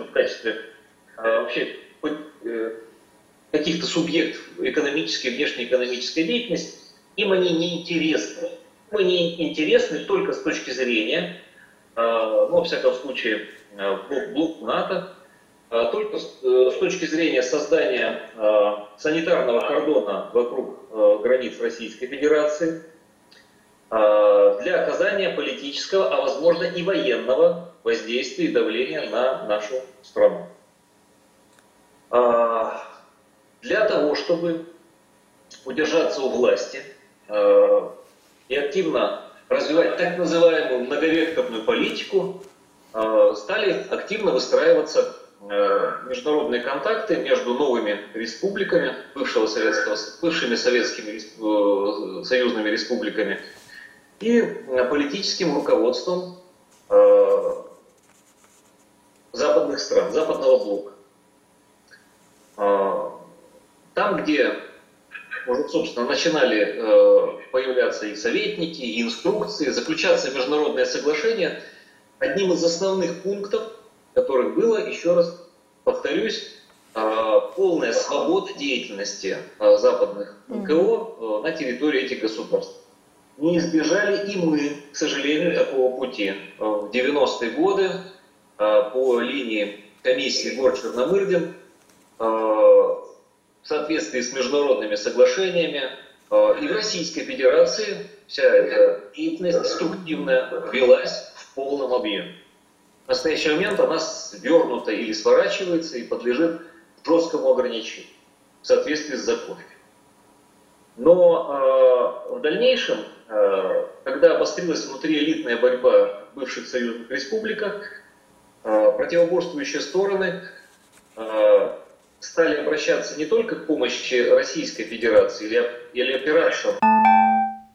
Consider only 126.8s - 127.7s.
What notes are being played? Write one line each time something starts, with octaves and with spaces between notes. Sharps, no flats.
A3 A5
A3
G5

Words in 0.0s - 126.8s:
в качестве вообще каких-то субъектов экономической, внешнеэкономической деятельности. Им они не интересны. Им они интересны только с точки зрения, ну, во всяком случае, блок, блок НАТО, а, только э, с точки зрения создания санитарного кордона вокруг э, границ Российской Федерации, для оказания политического, а возможно и военного воздействия и давления на нашу страну. Для того, чтобы удержаться у власти и активно развивать так называемую многовекторную политику, стали активно выстраиваться Э, международные контакты между новыми республиками, бывшего советского, бывшими советскими э, союзными республиками и э, политическим руководством западных стран, западного блока. Там, где уже, собственно, начинали появляться и советники, и инструкции, заключаться международные соглашения– одним из основных пунктов, которых было, еще раз повторюсь, а, полная свобода деятельности а, западных НКО на территории этих государств. Не избежали и мы, к сожалению, такого пути. В 90-е годы по линии комиссии Гор-Черномырдин в соответствии с международными соглашениями и в Российской Федерации вся эта деятельность деструктивная велась в полном объеме. В настоящий момент она свернута или сворачивается и подлежит жесткому ограничению в соответствии с законами. Но э, в дальнейшем, э, когда обострилась внутриэлитная борьба в бывших союзных республиках, э, противоборствующие стороны э, стали обращаться не только к помощи Российской Федерации или, или опираться